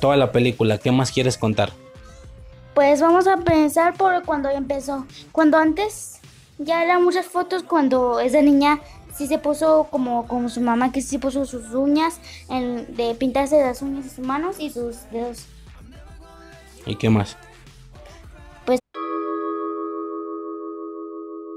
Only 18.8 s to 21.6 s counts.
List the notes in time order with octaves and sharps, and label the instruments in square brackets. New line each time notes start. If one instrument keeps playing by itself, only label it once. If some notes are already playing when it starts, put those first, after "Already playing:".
[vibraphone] E4 G#4 B4 D5 C#6 D#6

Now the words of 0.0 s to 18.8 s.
toda la película, ¿qué más quieres contar? Pues vamos a pensar por cuando empezó. Cuando antes ya eran muchas fotos cuando esa niña sí se puso como, como su mamá que sí puso sus uñas en- de pintarse las uñas de sus manos y sus dedos. ¿Y qué más? Pues